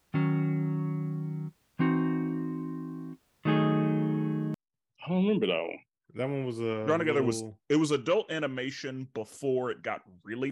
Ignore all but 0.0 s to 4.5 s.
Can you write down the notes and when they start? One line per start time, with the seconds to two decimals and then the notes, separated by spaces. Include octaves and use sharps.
0.14 D#3 F#3 C#4
1.79 E3 C4 D#4 F#4
3.45 D#3 F#3 A3 D#4 G#4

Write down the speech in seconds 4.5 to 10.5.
I don't remember that one. that one was a Drawn Together was it was adult animation before it got really